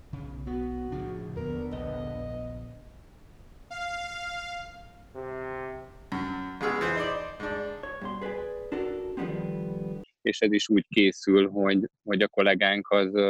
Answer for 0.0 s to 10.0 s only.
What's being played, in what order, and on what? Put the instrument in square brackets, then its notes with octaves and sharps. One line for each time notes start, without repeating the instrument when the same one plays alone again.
[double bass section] B1 [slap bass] C#3
[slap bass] B3 [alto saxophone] F#4
[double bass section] A2 [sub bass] C#3 [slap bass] F3 D4
[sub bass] D#2 [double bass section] D3 B3 [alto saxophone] A#4
[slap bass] A#1 [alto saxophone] D#5
[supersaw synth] F5
[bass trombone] C3
[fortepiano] F#2
A1 G#3 B3 G#4 E6 F6
E3 G#4 C5
D#4 C5 D5
G#2 D4
[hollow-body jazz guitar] C#5
G2 B2 C6
G#4 B4 C5 D5 G#5
D4 F#4 A4 A#4
D3 D#3 F3 G3 B3 C4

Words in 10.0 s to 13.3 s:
és ez is úgy készül, hogy, hogy a kollégánk az